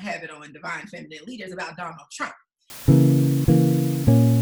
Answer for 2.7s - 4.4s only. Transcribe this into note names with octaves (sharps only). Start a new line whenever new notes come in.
C#3 E3 A#3
C#3 E3 A#3
A#2 A#3 C#4